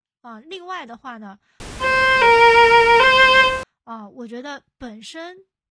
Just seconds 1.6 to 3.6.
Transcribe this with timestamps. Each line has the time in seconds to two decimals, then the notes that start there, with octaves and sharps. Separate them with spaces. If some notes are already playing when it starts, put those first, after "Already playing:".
1.82 C5
2.21 A#4
3.00 C5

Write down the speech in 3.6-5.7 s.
啊，我觉得本身，